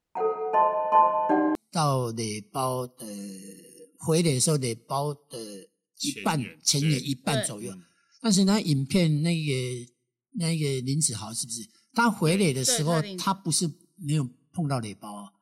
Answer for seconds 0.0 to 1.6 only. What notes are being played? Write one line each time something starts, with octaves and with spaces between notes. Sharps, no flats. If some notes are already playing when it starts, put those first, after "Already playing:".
A4 C5 F#5 A#5
C5 D#5 A5 C6
C5 D#5 A5 C6
D#4 G4 D5 F#5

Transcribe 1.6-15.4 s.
到垒包的回垒的时候，垒包的一半前缘前沿一半左右。但是那影片那个那个林子豪是不是他回垒的时候他不是没有碰到垒包啊，